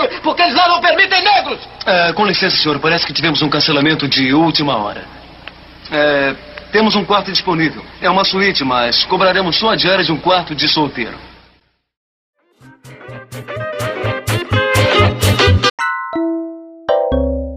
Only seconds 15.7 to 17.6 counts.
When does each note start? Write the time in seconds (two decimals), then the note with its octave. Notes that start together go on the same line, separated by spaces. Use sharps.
15.79 A#5 C6 E6 F#6 B6
16.13 E4 E5
16.89 B4 C5 D5 E5 G5 A#5
17.12 C#2 C4 C#5